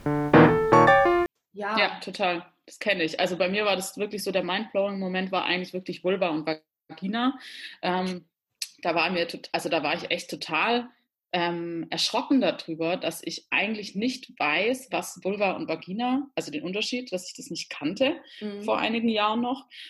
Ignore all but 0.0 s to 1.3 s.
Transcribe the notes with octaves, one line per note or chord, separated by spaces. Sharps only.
D3
D2 A#2 D#3 E3 B3 D4
A4
A#2 D#3 C#5 A5 C#6
C#5 G5 D6 A6
F4